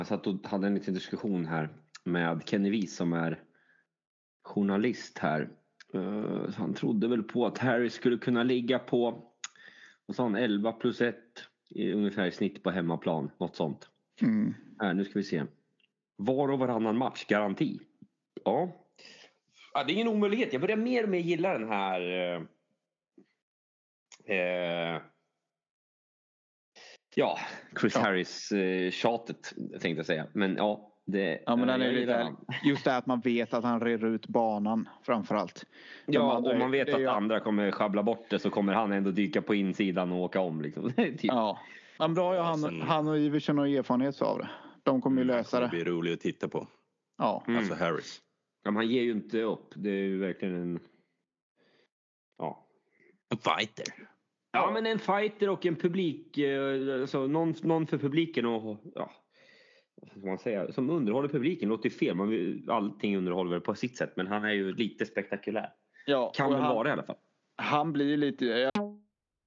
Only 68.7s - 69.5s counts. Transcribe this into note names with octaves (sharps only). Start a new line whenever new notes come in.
G#3